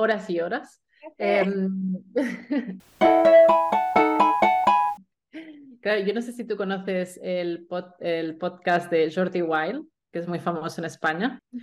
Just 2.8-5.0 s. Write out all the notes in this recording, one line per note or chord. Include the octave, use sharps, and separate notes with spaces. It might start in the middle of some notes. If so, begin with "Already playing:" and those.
E4 A4 D#5 F#5
C#5 E5
G#5 B5
F#5 A5
D#4 A4 F#5 A5
G#5 B5
F#5 A5
G#5 B5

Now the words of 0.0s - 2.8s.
horas y horas. Em,